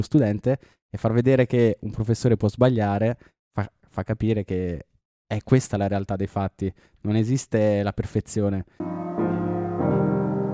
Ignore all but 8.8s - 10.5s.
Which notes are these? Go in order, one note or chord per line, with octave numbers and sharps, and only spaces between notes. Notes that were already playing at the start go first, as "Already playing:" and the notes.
Already playing: G2 F3 C4 D#4
A#1 G#2 F3
F1 F2 D#3 G3